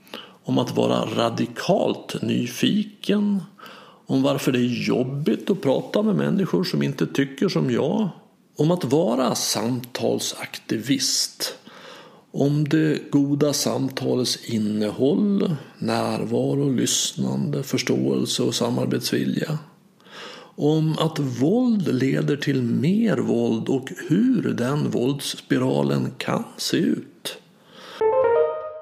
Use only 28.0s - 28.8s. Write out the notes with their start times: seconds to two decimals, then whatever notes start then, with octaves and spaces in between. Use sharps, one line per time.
28.01 A4
28.13 C5
28.24 A#4
28.36 D#5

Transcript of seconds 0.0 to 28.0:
om att vara radikalt nyfiken, om varför det är jobbigt att prata med människor som inte tycker som jag, om att vara samtalsaktivist, om det goda samtalets innehåll, närvaro, lyssnande, förståelse och samarbetsvilja om att våld leder till mer våld och hur den våldsspiralen kan se ut.